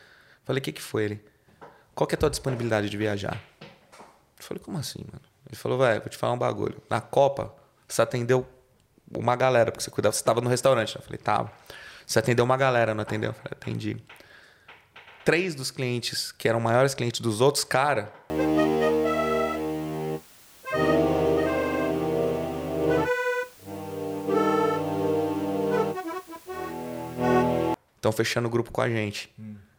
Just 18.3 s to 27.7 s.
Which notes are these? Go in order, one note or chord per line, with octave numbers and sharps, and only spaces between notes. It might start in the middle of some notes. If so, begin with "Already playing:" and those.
Already playing: D#2 D#3
C5
D#5
D#5
E5
C5
E2 C3 D#3 D#5
D#5
C5
B4
A4
B4
G2 D#3
G4
A4
B4
A4
F#4
E4
F#4
E4
E2 B2 F#4
F#4